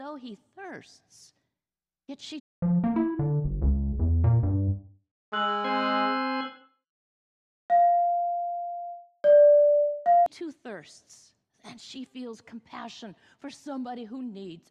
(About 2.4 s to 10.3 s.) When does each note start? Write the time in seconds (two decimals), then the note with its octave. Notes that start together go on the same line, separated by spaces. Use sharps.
2.62 F3
2.84 A#3
2.96 E4
3.19 D3
3.45 G1
3.62 C#2
4.00 E2
4.24 A#2
4.43 G2
5.33 G#3 E6 F#6 F#7
5.64 C4 C5 G#5
7.70 F5
9.24 D5
10.06 F5